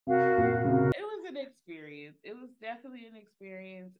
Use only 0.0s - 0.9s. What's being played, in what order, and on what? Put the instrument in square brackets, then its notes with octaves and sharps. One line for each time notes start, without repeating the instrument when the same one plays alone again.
[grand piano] C3 [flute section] F#4 A#4 F5
[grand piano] A#2
C#3
[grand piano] C3 [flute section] F#4 A#4 F5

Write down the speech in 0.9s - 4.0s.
It was an experience. It was definitely an experience.